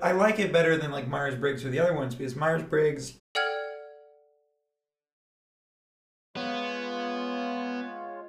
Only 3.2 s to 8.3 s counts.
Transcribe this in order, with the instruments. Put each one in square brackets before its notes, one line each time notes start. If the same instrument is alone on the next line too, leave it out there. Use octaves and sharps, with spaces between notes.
[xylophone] A4 D5 F#5 G5 F6 G#6
[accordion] G#3 F4 C#5 [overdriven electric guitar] B3